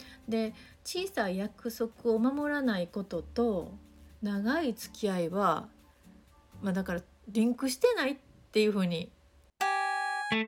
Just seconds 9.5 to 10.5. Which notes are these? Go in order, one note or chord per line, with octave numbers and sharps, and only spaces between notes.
G4 G#5
A3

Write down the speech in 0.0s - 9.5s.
で小さい約束を守らないことと長い付き合いは、まあ、だからリンクしてないっていうふうに